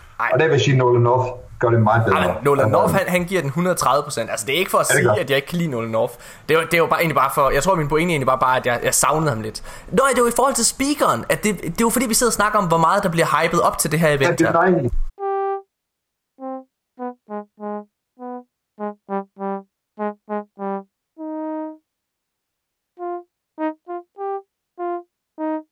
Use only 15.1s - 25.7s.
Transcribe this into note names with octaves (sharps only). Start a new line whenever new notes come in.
G4
C4
B3
G#3
G#3
B3
G#3
G3
G3
G#3
G#3
G3
D#4
F4
D#4
F4
G4
F4
D#4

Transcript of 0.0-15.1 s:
Ej. Og der vil jeg sige, Nolan North gør det meget bedre. Men Nolan North, han, han giver den 130%. Altså, det er ikke for at det sige, godt? at jeg ikke kan lide Nolan North. Det er, jo- det er jo bare, egentlig bare for... Jeg tror, min pointe egentlig var bare, at jeg, jeg savnede ham lidt. Nå, det var i forhold til speakeren. At det, det er jo fordi, vi sidder og snakker om, hvor meget der bliver hypet op til det her Ja, event det er dejligt.